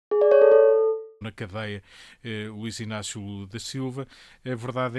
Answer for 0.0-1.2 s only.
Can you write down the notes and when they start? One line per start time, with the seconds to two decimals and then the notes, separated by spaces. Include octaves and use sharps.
0.11 G#4
0.21 D5
0.31 C#5
0.42 A4
0.52 A4